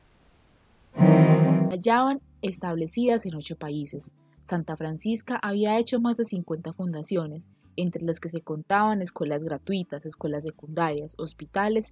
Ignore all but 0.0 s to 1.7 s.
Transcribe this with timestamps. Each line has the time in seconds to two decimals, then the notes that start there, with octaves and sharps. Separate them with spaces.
0.96 D#3 E3 F#3 C4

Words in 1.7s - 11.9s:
hallaban establecidas en ocho países. Santa Francisca había hecho más de 50 fundaciones entre las que se contaban escuelas gratuitas, escuelas secundarias, hospitales